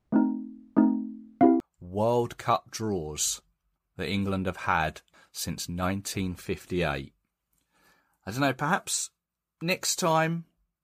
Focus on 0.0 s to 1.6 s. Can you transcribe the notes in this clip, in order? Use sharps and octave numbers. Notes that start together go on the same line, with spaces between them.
A3 C4 D#4
A3 C4 D#4
C4 E4 G4 F5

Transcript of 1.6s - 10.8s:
World Cup draws that England have had since 1958. I don't know, perhaps next time,